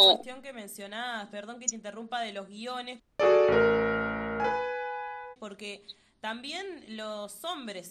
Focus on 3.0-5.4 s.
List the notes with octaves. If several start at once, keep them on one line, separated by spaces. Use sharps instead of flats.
F#4 G#4 A4 D5
A1 A#4
B4 G#5